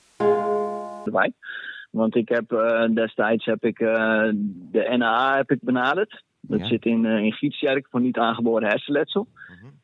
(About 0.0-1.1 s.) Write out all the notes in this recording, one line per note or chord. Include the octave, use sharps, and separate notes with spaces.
G#3 F4